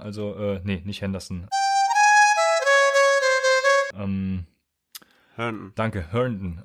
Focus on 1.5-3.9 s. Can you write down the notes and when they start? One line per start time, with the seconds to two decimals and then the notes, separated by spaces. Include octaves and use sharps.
1.52 G5
1.89 A#5
1.94 G#5
2.37 E5
2.61 C5
2.65 C#5
2.93 C#5
3.21 C5
3.43 C5
3.63 C#5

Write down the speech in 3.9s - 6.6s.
Ähm, Herndon. Danke, Herndon.